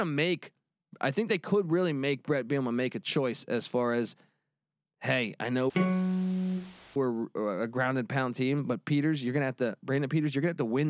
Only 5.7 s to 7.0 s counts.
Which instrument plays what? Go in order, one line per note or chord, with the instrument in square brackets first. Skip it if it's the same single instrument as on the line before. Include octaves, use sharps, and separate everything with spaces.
[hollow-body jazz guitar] F#3